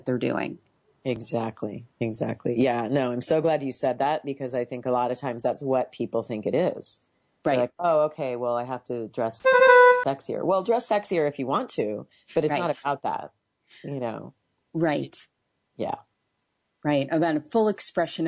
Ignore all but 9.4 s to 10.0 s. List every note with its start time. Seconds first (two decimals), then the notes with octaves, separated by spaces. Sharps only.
9.46 C5
9.53 B4
9.60 C5
9.68 B4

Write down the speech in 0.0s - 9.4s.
they're doing. Exactly. Exactly. Yeah. No, I'm so glad you said that because I think a lot of times that's what people think it is. Right. Like, oh, okay. Well, I have to dress